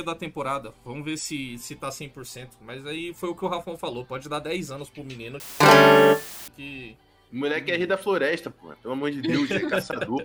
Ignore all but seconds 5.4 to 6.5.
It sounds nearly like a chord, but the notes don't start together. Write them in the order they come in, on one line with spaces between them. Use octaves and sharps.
D3 G3 C4 A3 C#4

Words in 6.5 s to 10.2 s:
que O moleque é rei da floresta, pô. Pelo amor de Deus, é caçador,